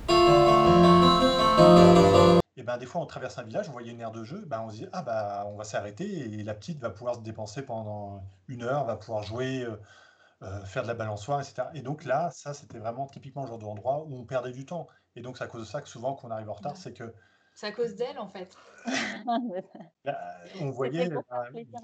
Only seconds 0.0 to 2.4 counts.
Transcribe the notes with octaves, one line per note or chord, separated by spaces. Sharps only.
A3 F4
D3
A3
F2
A3
C4
C4
A3
F3 D#4
G2 D4
G2 D4
F3 D4